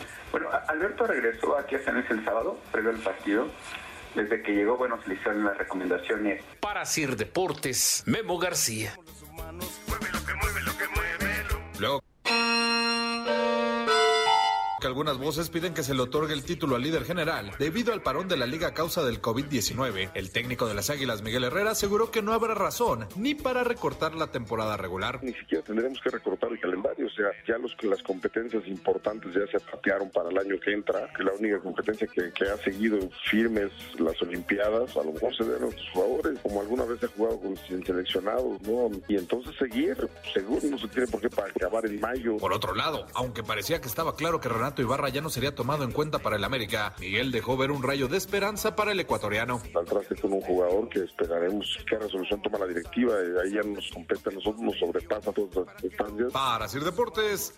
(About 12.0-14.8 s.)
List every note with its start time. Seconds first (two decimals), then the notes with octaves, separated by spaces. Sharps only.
12.25 A#3 F6
13.25 A#3 B4 D5
13.87 A4 F5 B5 E6 F#6
14.26 G5 A5 A#5